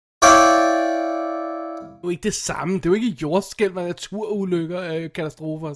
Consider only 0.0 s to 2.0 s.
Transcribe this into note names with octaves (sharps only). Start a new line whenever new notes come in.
E4 C#5 D5 F5 G5